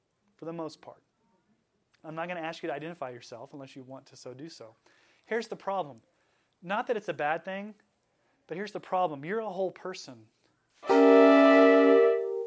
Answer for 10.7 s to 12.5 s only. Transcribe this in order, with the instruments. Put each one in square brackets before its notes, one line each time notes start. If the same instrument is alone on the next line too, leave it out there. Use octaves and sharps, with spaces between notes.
[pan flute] C#4 [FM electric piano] G4 A#4 [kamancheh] D5 E5